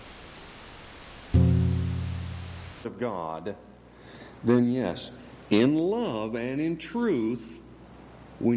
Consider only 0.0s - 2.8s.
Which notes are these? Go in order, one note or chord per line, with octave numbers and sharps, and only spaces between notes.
F2 B2 F3